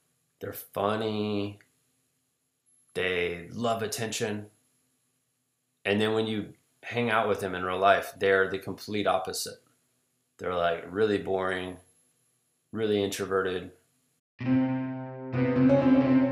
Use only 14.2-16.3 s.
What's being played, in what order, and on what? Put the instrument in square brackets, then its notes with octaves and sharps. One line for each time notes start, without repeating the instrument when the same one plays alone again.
[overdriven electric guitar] B2
[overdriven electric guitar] C3 [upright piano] C4
[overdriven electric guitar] C3 [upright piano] B3
[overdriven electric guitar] C#3 [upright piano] C4
[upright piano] C#4
[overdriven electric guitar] D3 [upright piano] C4
[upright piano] C#4
[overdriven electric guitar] C3
[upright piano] C4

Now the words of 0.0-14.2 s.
they're funny, they love attention, and then when you hang out with them in real life, they're the complete opposite. They're like really boring, really introverted.